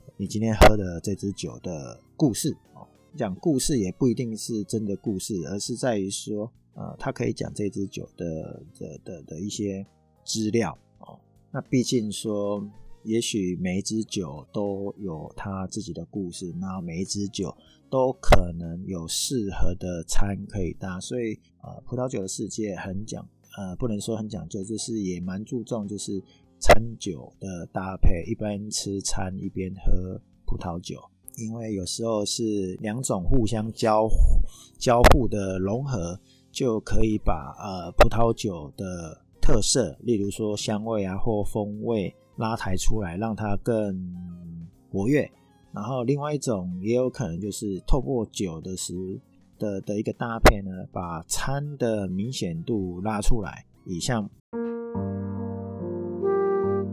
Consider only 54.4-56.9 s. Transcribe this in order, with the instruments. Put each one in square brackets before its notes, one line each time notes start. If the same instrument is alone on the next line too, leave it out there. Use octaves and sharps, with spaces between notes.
[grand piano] A#3
G2
A#3
F3
[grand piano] A#3 [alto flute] G4
[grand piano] G2